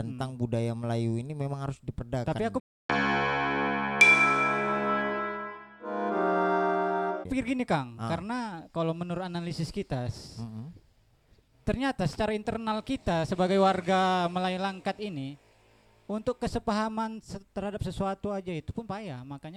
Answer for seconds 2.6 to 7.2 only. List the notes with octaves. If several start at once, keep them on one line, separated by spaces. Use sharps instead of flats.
C#2
G#3 E4 D7
G#3 A#3 D#4 F4 A#4 B4
F#3 D#4 G4 F5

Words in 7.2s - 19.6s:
pikir gini Kang, ah. karena kalau menurut analisis kita, hmm. ternyata secara internal kita sebagai warga Melayu Langkat ini untuk kesepahaman terhadap sesuatu aja itu pun payah. Makanya